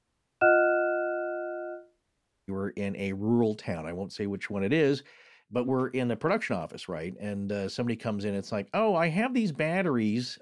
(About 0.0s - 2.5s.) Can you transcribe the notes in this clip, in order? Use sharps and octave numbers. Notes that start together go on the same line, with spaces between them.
F4 D#5 F#5 F6 F#6 E7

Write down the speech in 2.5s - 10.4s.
were in a rural town. I won't say which one it is, but we're in the production office, right? And uh, somebody comes in. It's like, oh, I have these batteries.